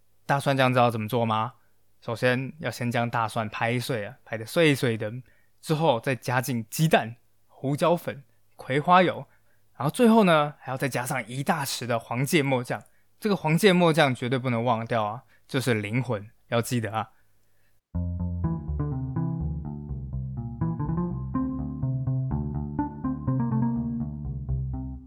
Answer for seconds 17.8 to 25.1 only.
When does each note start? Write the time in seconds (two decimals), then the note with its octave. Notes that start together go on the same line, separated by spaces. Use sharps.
17.95 F2
18.20 F2
18.44 D2 E3
18.68 D2
18.80 D3
18.92 C3
19.16 C3 E3
19.40 D2
19.65 D2
19.89 C2
20.13 C2
20.37 A#2
20.61 A#2 E3
20.80 D3
20.85 C2 E3
20.97 F3
21.10 C2
21.34 D2 C4
21.59 D2
21.83 C3
22.07 C3
22.31 D2
22.55 D2
22.79 D2 D4
23.04 D2 C4
23.27 C3 C4
23.40 A#3
23.51 C3 A3
23.62 A#3
23.76 D2
24.00 D2
24.25 C2
24.49 C2
24.74 C3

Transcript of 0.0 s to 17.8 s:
大蒜酱知道怎么做吗？首先要先将大蒜拍碎啊，拍得碎碎的，之后再加进鸡蛋、胡椒粉、葵花油，然后最后呢还要再加上一大匙的黄芥末酱。这个黄芥末酱绝对不能忘掉啊，就是灵魂，要记得啊。